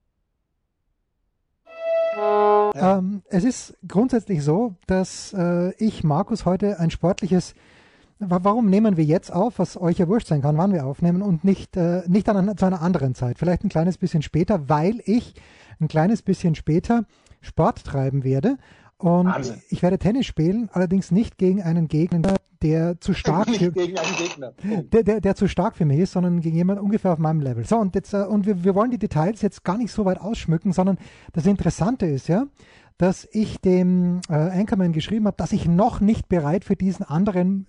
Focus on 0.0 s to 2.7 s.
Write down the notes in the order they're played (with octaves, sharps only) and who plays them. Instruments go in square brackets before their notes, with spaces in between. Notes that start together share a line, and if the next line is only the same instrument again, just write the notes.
[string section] E5
[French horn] G#3